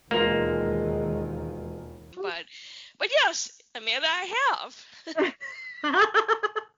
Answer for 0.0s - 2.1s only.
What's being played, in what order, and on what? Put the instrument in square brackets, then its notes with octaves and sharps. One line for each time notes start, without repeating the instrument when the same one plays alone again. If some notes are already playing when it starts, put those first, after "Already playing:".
[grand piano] E1 F4 C6 [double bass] D#2 D#3 [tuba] G#3 [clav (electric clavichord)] A#3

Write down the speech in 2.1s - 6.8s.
Oh. But but yes, Amanda, I have.